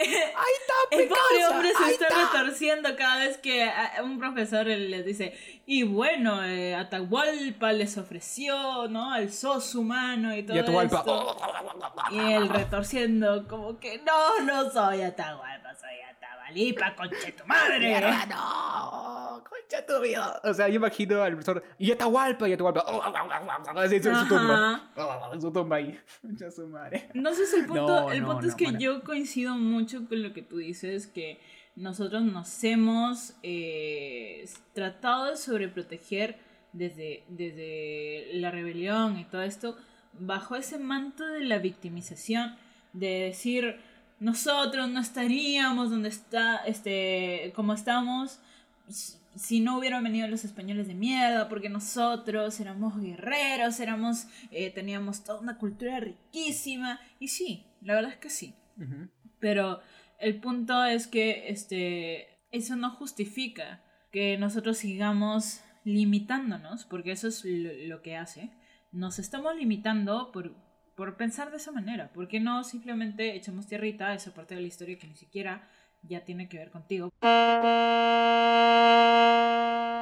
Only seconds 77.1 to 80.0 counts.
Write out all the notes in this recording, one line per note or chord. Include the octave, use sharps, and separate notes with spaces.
A#3
A#3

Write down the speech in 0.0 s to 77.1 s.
¡Ahí está! El pobre hombre se ¡Ahí está, está! retorciendo cada vez que un profesor les dice, y bueno, eh, Atahualpa les ofreció, ¿no? Alzó su mano y todo Y Atahualpa. esto. Y él retorciendo como que, no, no soy Atahualpa, soy Atabalipa, conche tu madre. ¡Mierda, no! ¡Concha tu vida! O sea, yo imagino al profesor. Y Atahualpa, y Atahualpa. Así en su, tumba. En su tumba ahí. Concha su madre. Entonces el punto, No, el no, punto es no, que yo coincido mucho con lo que tú dices, que nosotros nos hemos eh, tratado de sobreproteger desde, desde la rebelión y todo esto, bajo ese manto de la victimización, de decir, nosotros no estaríamos donde está, este, como estamos, si no hubieran venido los españoles de mierda, porque nosotros éramos guerreros, éramos, eh, teníamos toda una cultura riquísima. Y sí, la verdad es que sí. Pero el punto es que este, eso no justifica que nosotros sigamos limitándonos, porque eso es lo, que hace. Nos estamos limitando por, por pensar de esa manera. ¿Por qué no simplemente echamos tierrita a esa parte de la historia que ni siquiera ya tiene que ver contigo?